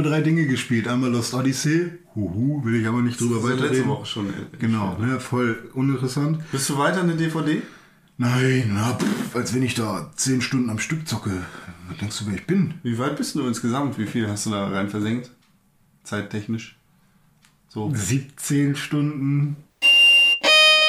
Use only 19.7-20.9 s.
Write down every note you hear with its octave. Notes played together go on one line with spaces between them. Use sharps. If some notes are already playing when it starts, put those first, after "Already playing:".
F7
D#5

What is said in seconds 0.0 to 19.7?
drei Dinge gespielt. Einmal Lost Odyssey, huhu, will ich aber nicht drüber Das ist letzte weiterreden. Woche schon. Genau, ne, voll uninteressant. Bist du weiter eine DVD? Nein, na, pff, als wenn ich da zehn Stunden am Stück zocke. Was denkst du, wer ich bin? Wie weit bist du insgesamt? Wie viel hast du da rein versenkt? Zeittechnisch? So, 17 Stunden.